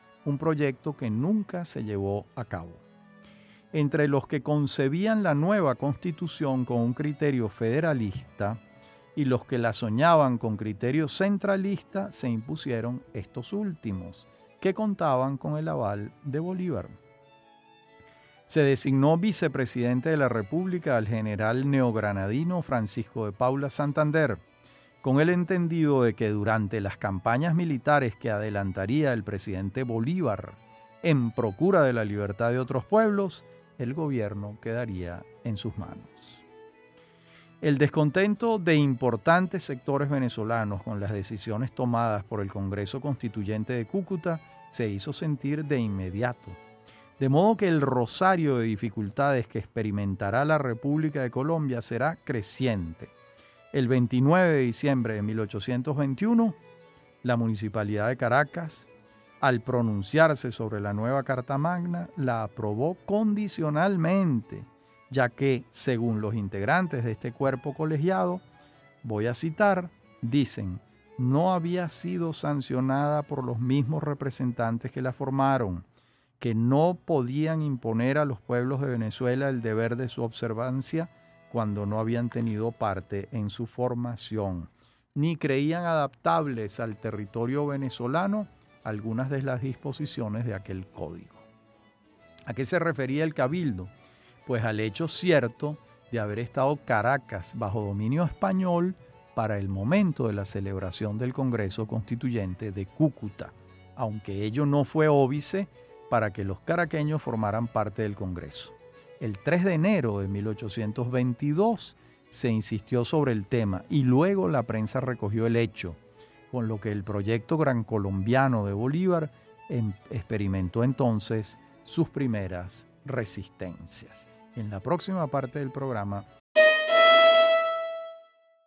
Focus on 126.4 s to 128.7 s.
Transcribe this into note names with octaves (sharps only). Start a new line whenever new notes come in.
D#5
E5